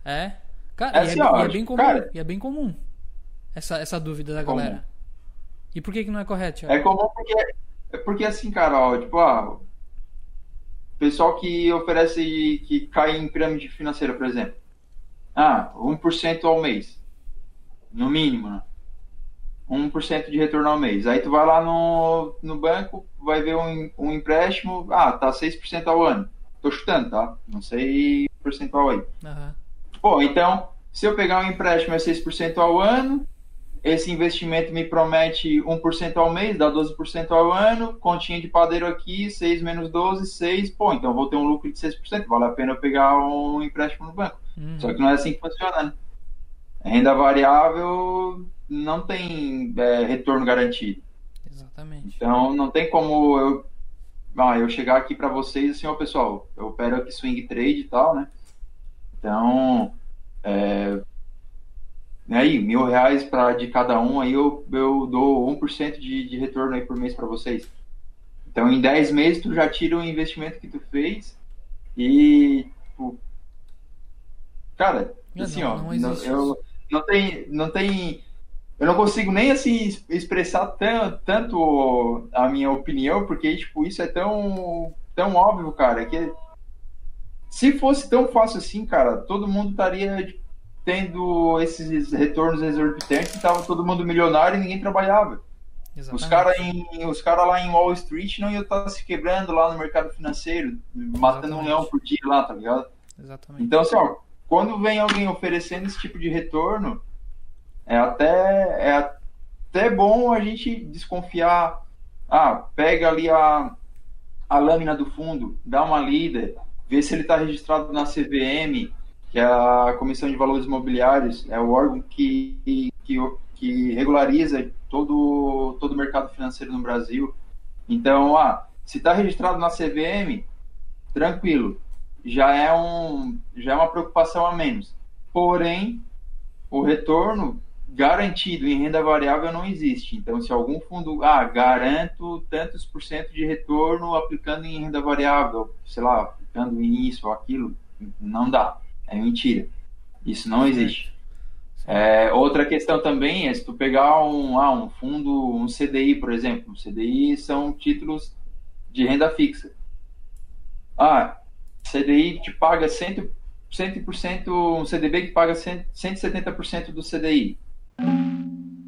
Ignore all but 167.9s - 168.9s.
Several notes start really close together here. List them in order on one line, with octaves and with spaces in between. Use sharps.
B3 F3 C4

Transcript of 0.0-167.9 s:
É? Cara, é, e, é, assim, ó, e é bem comum. Cara, é bem comum essa, essa dúvida da galera. Comum. E por que, que não é correto, Thiago? É comum porque, porque assim, cara, ó, tipo, ah, pessoal que oferece, que cai em pirâmide financeira, por exemplo. Ah, 1% ao mês. No mínimo, né? 1% de retorno ao mês. Aí tu vai lá no, no banco, vai ver um, um empréstimo, ah, tá 6% ao ano. Tô chutando, tá? Não sei percentual aí. Uhum. Pô, então, se eu pegar um empréstimo é 6% ao ano, esse investimento me promete 1% ao mês, dá 12% ao ano, continha de padeiro aqui, 6 menos 12, 6, pô, então vou ter um lucro de 6%, vale a pena eu pegar um empréstimo no banco. Uhum. Só que não é assim que funciona, né? Renda variável não tem é, retorno garantido. Exatamente. Então não tem como eu, ah, eu chegar aqui para vocês assim, ó pessoal, eu opero aqui swing trade e tal, né? Então, é, né, aí, mil reais pra, de cada um, aí eu, eu dou 1% de, de retorno aí por mês para vocês. Então, em 10 meses, tu já tira o investimento que tu fez e, tipo, cara, assim, não, ó, não, não, eu, não tem, não tem, eu não consigo nem, assim, expressar tão, tanto a minha opinião, porque, tipo, isso é tão, tão óbvio, cara, que se fosse tão fácil assim, cara, todo mundo estaria, tipo, tendo esses retornos exorbitantes, estava todo mundo milionário e ninguém trabalhava. Exatamente. Os caras os cara lá em Wall Street não iam estar tá se quebrando lá no mercado financeiro, matando Exatamente. um leão por dia lá, tá ligado? Exatamente. Então, assim, ó, quando vem alguém oferecendo esse tipo de retorno, é até, é até bom a gente desconfiar. Ah, pega ali a, a lâmina do fundo, dá uma lida, vê se ele está registrado na CVM, que é a Comissão de Valores Imobiliários, é o órgão que, que, que regulariza todo, todo o mercado financeiro no Brasil. Então, ah, se está registrado na CVM, tranquilo, já é, um, já é uma preocupação a menos. Porém, o retorno garantido em renda variável não existe. Então, se algum fundo, ah, garanto tantos por cento de retorno aplicando em renda variável, sei lá, aplicando em isso ou aquilo, não dá. É mentira. Isso não existe. É, outra questão também é se tu pegar um, ah, um fundo, um CDI, por exemplo. CDI são títulos de renda fixa. Ah, CDI te paga 100%, 100% um CDB que paga 100, 170% do CDI.